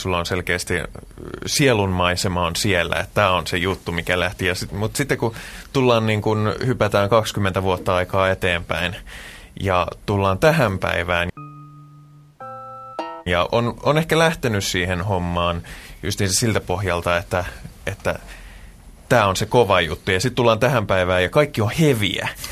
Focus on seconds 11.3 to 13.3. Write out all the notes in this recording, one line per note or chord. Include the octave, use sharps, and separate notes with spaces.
D3 D#6
A#2 C5 G5 E6
E3 A#5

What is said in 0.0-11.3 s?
sulla on selkeästi sielunmaisema on siellä, että tämä on se juttu, mikä lähti. Ja sit, mutta sitten kun tullaan niin kun hypätään 20 vuotta aikaa eteenpäin ja tullaan tähän päivään